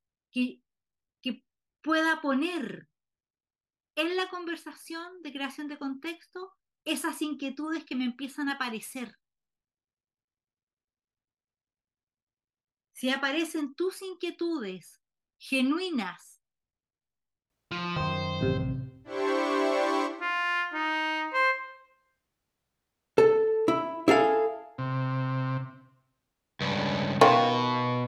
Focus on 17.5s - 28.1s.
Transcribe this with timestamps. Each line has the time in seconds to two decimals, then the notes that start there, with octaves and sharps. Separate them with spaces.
17.71 F3
17.96 F#2 D#3 C5
18.41 A1 C3
19.04 D4 E4 G4 C5 C#6
20.21 F4
20.73 D#4
21.34 C5
23.18 A4
23.68 E4
24.08 E4 G#4 A4 F5
24.78 C3
26.61 C#2 G2
27.21 B2 D#3 F4 C#5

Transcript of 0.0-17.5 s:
que, que pueda poner en la conversación de creación de contexto esas inquietudes que me empiezan a aparecer. Si aparecen tus inquietudes genuinas,